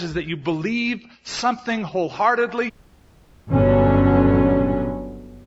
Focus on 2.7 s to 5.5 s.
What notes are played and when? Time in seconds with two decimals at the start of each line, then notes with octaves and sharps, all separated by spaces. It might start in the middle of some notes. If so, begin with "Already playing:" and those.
3.49 G1 B2 D3 F#3 C#4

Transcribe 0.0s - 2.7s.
is that you believe something wholeheartedly,